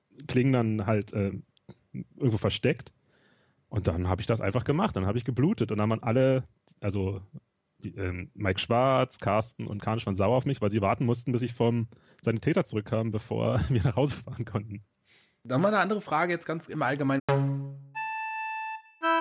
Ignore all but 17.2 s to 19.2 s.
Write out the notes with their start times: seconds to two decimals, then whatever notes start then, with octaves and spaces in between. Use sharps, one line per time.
17.29 C#3
17.96 A5
19.03 E4 E6 G6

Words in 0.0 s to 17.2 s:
Klingen dann halt äh, irgendwo versteckt. Und dann habe ich das einfach gemacht. Dann habe ich geblutet. Und dann waren alle, also die, ähm, Mike Schwarz, Carsten und Karnisch waren sauer auf mich, weil sie warten mussten, bis ich vom Sanitäter zurückkam, bevor wir nach Hause fahren konnten. Dann mal eine andere Frage jetzt ganz im Allgemeinen.